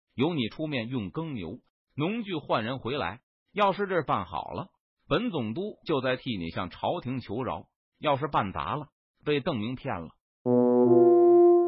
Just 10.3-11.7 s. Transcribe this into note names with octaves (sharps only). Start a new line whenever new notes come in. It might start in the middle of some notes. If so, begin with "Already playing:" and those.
B2
F4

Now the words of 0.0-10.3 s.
由你出面用耕牛农具换人回来。要是这办好了。”本总督就在替你向朝廷求饶。要是办砸了，被邓明骗了，